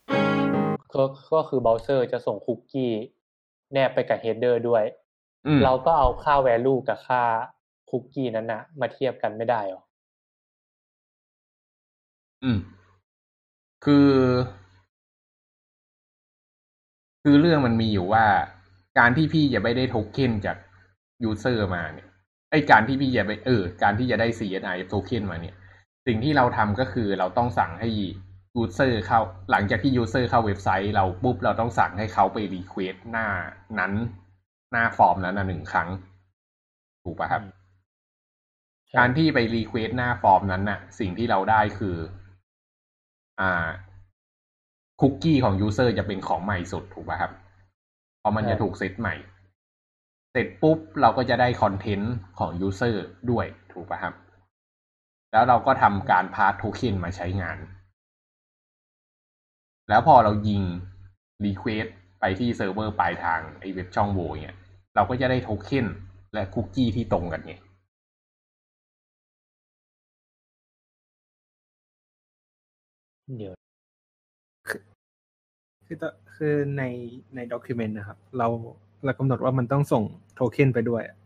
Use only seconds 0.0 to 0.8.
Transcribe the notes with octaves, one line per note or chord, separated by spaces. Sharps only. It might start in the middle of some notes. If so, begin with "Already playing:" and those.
G#2 D#3 G#3 C#4
D#3 G#3